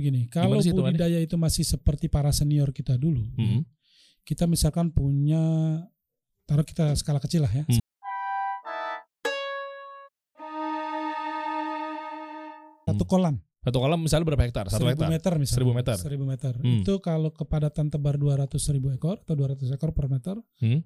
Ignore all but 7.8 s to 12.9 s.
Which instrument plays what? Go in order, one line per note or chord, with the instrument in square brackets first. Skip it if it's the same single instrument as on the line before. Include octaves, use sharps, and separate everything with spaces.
[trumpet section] G5 B5
A#3 D#4 E4 E5 F#5 A5
[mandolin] C#5
[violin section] D#4 A5